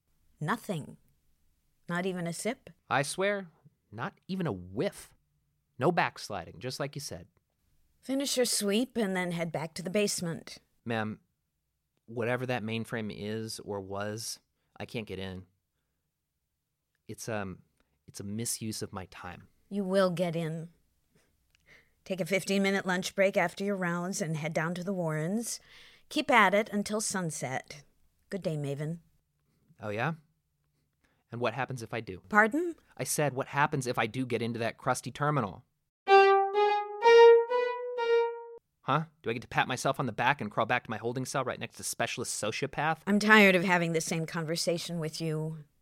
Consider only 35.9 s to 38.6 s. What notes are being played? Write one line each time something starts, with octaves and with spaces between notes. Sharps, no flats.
G4
G#4
A#4
B4
A#4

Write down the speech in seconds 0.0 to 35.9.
Nothing. Not even a sip? I swear, not even a whiff. No backsliding, just like you said. Finish your sweep and then head back to the basement. Ma'am, whatever that mainframe is or was, I can't get in. It's um it's a misuse of my time. You will get in. Take a 15 minute lunch break after your rounds and head down to the Warrens. Keep at it until sunset. Good day, Maven. Oh yeah? And what happens if I do? Pardon? I said what happens if I do get into that crusty terminal?